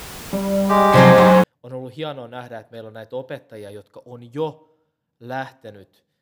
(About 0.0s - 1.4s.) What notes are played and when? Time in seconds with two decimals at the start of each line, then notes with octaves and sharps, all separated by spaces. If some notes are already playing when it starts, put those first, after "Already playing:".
0.33 G3
0.69 G#3 G4
0.94 G#2 C3 F3 F#3 C5 G#5
1.18 F#3